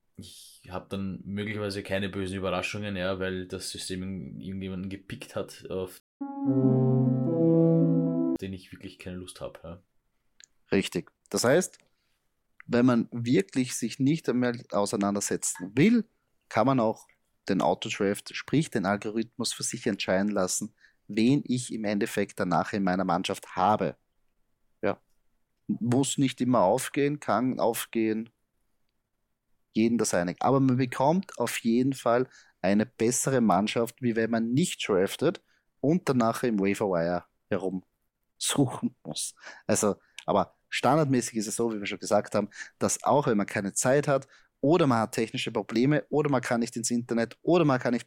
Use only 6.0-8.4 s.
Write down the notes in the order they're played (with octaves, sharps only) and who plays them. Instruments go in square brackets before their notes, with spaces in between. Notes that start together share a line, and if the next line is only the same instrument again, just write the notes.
[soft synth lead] C#4
[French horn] C3 [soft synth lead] C4
[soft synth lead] G#3
A#3
A#3
A#3
C4
[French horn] E3 [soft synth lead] E4
[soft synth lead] E4
C#4
C#4
C4
E4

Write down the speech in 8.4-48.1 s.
den ich wirklich keine Lust habe. Ja. Richtig. Das heißt, wenn man wirklich sich nicht einmal auseinandersetzen will, kann man auch den Autodraft, sprich den Algorithmus für sich entscheiden lassen, wen ich im Endeffekt danach in meiner Mannschaft habe. Ja. Muss nicht immer aufgehen, kann aufgehen, jeden das einig. Aber man bekommt auf jeden Fall eine bessere Mannschaft, wie wenn man nicht draftet und danach im Waverwire herum suchen muss. Also, aber Standardmäßig ist es so, wie wir schon gesagt haben, dass auch wenn man keine Zeit hat oder man hat technische Probleme oder man kann nicht ins Internet oder man kann nicht